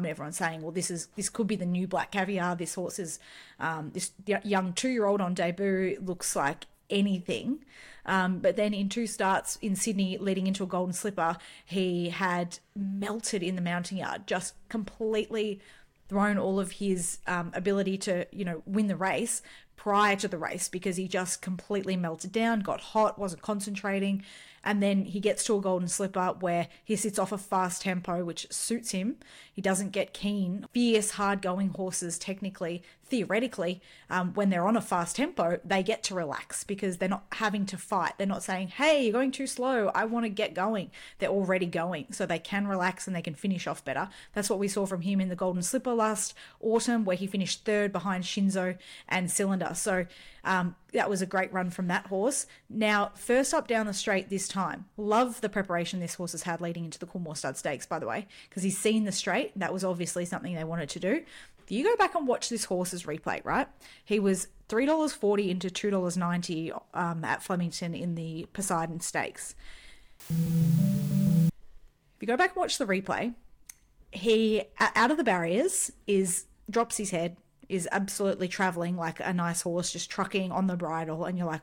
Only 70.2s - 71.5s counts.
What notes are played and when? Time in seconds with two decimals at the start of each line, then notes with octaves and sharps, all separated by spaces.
70.30 E3
70.46 E3
70.61 C#3
70.78 G3
70.94 D3
71.11 G3
71.27 E3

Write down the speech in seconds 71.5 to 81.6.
If you go back and watch the replay, he, out of the barriers, is drops his head, is absolutely traveling like a nice horse, just trucking on the bridle, and you're like,